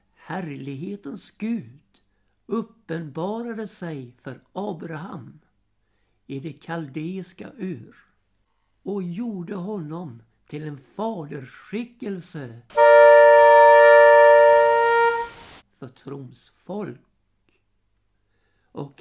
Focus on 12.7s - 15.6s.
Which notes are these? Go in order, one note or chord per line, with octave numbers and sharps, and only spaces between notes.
A#4 D5